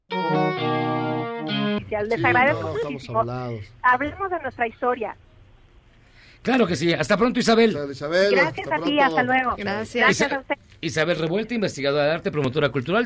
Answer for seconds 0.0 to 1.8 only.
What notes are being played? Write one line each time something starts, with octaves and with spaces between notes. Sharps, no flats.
F#3 A#4
E3
D#3 F#3
F#4
B2 D#3 A#3
D#3
C#3 G#3